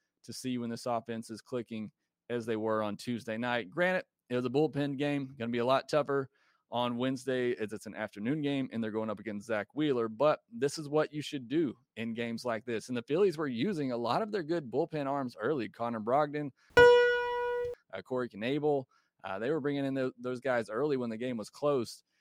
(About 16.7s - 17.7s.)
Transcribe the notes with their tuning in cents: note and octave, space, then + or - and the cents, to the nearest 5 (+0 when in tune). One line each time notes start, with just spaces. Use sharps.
B4 -30